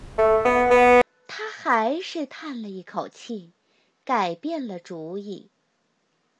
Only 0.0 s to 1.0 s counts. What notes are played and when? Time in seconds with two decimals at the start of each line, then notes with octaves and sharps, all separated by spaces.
0.18 A3
0.45 B3
0.71 B3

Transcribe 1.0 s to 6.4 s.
他还是叹了一口气，改变了主意。